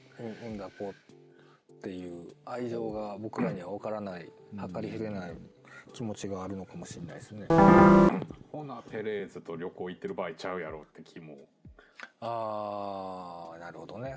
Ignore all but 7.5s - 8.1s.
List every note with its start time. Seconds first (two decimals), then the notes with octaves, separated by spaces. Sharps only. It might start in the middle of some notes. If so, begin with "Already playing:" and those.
Already playing: E3
7.58 G3
7.68 F3
7.78 G3